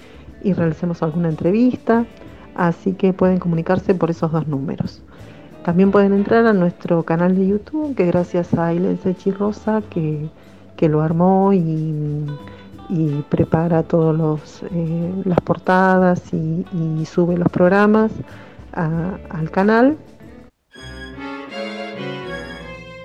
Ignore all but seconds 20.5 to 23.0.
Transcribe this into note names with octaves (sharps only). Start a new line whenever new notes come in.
B1 C3 G#6
C#4 D4 G#4 A4
G#3 A3 E4 C#5 F5
C#3 G3 C#4 F#4 B4 C5
A#1 E2 C#5 G#6
C5